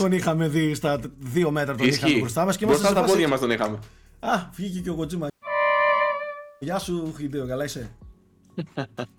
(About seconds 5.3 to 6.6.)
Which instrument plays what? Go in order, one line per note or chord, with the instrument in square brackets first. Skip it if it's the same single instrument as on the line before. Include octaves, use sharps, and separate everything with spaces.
[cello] D5 [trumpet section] D#5 B5 C6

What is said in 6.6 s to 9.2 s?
Γεια σου, Χιντέο, καλά είσαι.